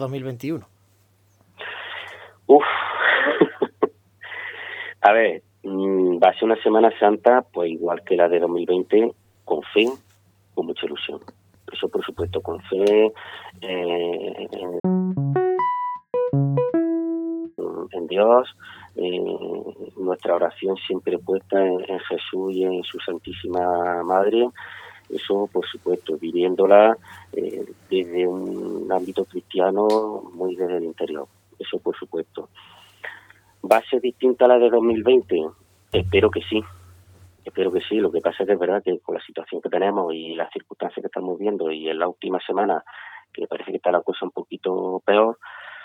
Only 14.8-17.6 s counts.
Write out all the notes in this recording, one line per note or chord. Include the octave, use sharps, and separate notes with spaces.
F#3
C#3
F#4
B5
B4
C#3
B4
E4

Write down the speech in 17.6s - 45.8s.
en, Dios, eh, nuestra oración siempre puesta en, en, Jesús y en su Santísima Madre. Eso, por supuesto, viviéndola eh, desde un ámbito cristiano muy desde el interior. Eso, por supuesto. ¿Va a ser distinta a la de 2020? Espero que sí. Espero que sí. Lo que pasa es que es verdad que con la situación que tenemos y las circunstancias que estamos viendo y en la última semana, que parece que está la cosa un poquito peor,